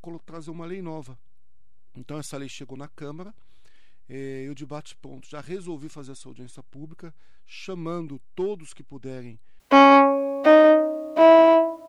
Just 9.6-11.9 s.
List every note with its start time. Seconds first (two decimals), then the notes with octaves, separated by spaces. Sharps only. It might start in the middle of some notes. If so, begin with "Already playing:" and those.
9.72 C#4
10.45 D#4
11.18 E4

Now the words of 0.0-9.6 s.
trazer uma lei nova. Então essa lei chegou na Câmara eu debate pronto, já resolvi fazer essa audiência pública, chamando todos que puderem